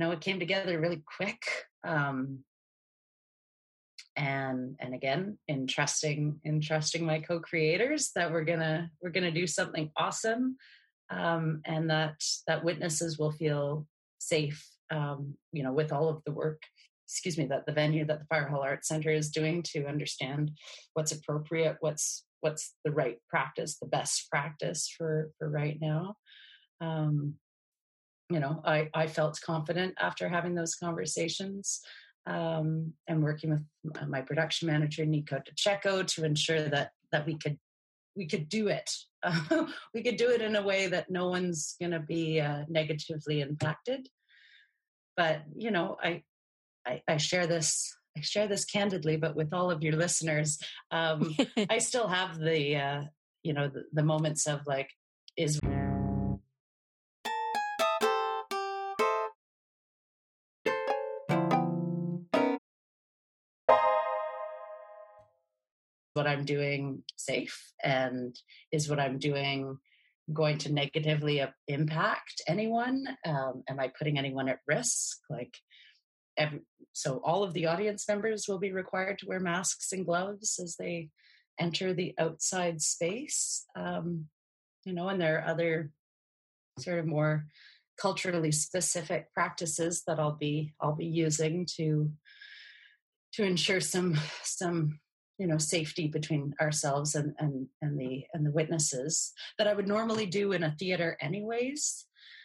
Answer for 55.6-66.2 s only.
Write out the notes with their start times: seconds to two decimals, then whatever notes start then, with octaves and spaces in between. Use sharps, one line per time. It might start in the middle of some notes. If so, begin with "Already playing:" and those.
55.63 C2 G2 C#3
57.25 A#4 A5
57.55 G#5
57.79 E5 A5 D#6
58.01 G4 A4 C5
58.51 G4
58.99 A4 C5 D#5 E5
60.66 A4 C5
60.87 C#5 G#5
61.29 D3 F3 E4
61.51 B3 G5
62.34 B3 C#4 D#4 A#4 B4 E5
63.69 C5 D#5 E5 G#5 A#5 C6